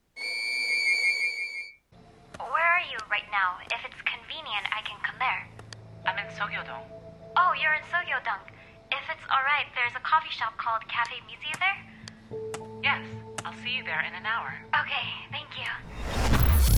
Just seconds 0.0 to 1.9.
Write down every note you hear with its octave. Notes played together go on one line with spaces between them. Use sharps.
C#7 D7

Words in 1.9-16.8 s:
Where are you right now? If it's convenient, I can come there. I'm in Sogyodong. Oh, you're in Sogyodong. If it's alright, there's a coffee shop called Cafe Musi there? Yes, I'll see you there in an hour. Okay, thank you.